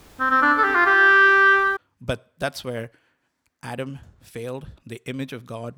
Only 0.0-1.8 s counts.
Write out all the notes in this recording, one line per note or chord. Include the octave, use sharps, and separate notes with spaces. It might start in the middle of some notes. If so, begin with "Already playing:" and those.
C4
C4
D4
A4
G4
F4
G4